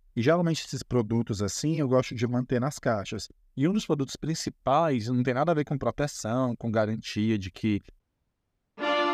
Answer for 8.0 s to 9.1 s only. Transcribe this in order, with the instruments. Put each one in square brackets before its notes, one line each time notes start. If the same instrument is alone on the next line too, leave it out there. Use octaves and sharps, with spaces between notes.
[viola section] D4 F4 [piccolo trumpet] D5